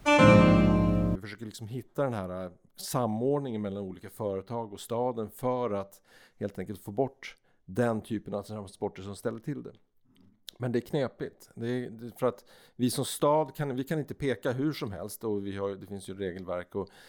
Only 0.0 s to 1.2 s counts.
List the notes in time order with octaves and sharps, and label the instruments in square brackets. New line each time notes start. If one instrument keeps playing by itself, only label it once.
[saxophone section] D4
[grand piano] A#1 G#2 F3 G#3 [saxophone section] C4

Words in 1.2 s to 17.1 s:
Vi försöker liksom hitta den här eh, samordningen mellan olika företag och staden för att helt enkelt få bort den typen av transporter som ställer till det. Men det är knepigt. Det är, för att vi som stad kan, vi kan inte peka hur som helst och vi har, det finns ju regelverk och